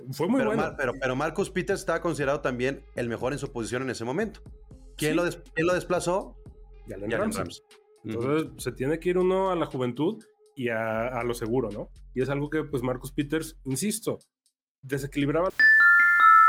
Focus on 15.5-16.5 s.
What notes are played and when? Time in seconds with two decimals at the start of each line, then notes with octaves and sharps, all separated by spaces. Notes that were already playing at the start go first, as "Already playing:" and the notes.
15.60 A6
15.80 F6
16.00 C7
16.20 E6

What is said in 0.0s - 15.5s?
fue muy bueno. pero, pero, Marcus Peters estaba considerado también el mejor en su posición en ese momento. ¿Quién, lo, lo, desplazó? Jalen, Ramsey. Entonces se tiene que ir uno a la juventud y a, lo seguro, ¿no? Y es algo que pues Marcus Peters, insisto, desequilibraba